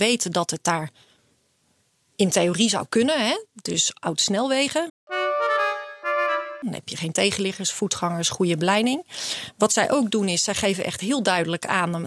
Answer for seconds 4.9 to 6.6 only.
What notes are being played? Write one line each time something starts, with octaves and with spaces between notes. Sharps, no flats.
F#4 D5
A#4
A4
G#4
F4 D5
F4
E4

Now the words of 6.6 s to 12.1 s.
Dan heb je geen tegenliggers, voetgangers, goede beleiding. Wat zij ook doen is, zij geven echt heel duidelijk aan...